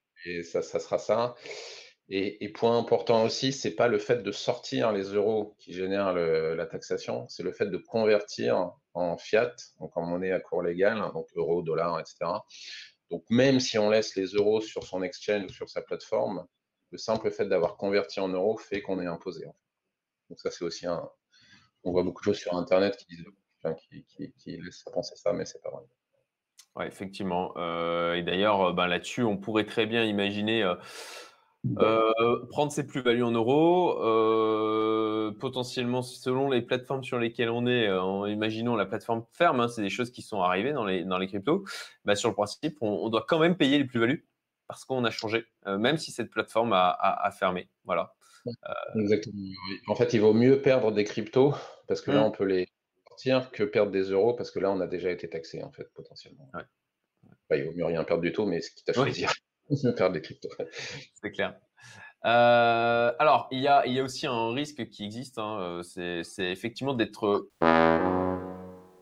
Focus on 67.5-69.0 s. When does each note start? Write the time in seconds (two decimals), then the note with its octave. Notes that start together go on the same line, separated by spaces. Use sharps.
67.61 E2
68.00 F#2